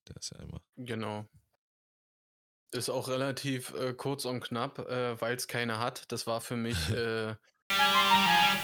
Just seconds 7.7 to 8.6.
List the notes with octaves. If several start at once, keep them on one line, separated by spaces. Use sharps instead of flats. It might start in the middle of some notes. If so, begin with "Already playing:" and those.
Already playing: G3
G#5
C6
A#5
G3
F3 G#5
G3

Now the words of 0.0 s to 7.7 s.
Der ist ja immer. Genau. Ist auch relativ äh, kurz und knapp, äh, weil es keine hat. Das war für mich äh,